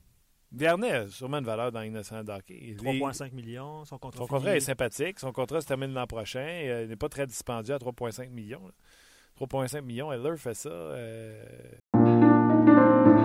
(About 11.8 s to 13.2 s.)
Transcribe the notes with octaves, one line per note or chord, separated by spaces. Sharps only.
A#2 D4
D4
D#4
D4
C4
A2 D4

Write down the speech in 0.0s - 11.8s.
Vernet a sûrement une valeur dans l'innocent hockey. Les- 3,5 millions. Son contrat, Son contrat est sympathique. Son contrat se termine l'an prochain. Euh, il n'est pas très dispendieux à 3,5 millions. là. 3,5 millions, Eller fait ça. euh,